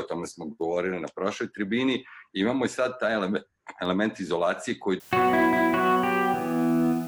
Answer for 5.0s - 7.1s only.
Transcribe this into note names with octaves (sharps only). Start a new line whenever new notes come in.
F#3 B3 F#4
E4
E4
F#3 B3 F#4
G4
E3 B3